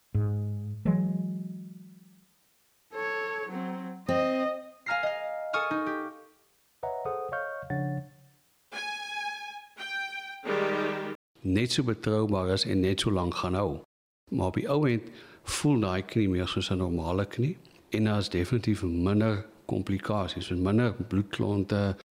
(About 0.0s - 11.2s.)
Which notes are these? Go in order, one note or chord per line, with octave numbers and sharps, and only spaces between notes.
G#2
E3 F#3 G#3
A4 C#5
F#3 C4
C4 D#5
F5 G#5 A#5 F6 A#6 C7
D#5 F5
A4 G#5 C#6 D#6 F6
D#4
G4
B4 C#5 D#5 E5 F#5 A#5
G#4 A4 C5 F#5 D#6
C#5 D#5 F5 C#6 F6 G6
C#3 F3 D4 C#5 F#5 A6
G#5
G5
D#3 G3 G#3 G4